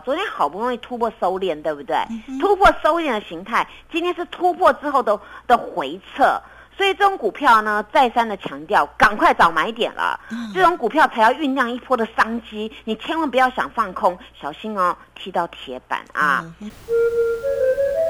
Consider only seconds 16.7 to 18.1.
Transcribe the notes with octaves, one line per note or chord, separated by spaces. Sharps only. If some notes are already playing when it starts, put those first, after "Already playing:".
A#4
A#4
C#5
C5
C#5
E5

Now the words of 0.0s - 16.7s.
昨天好不容易突破收敛，对不对？突破收敛的形态，今天是突破之后的的回撤。所以这种股票呢，再三的强调，赶快找买点了。这种股票才要酝酿一波的商机，你千万不要想放空，小心哦，踢到铁板啊！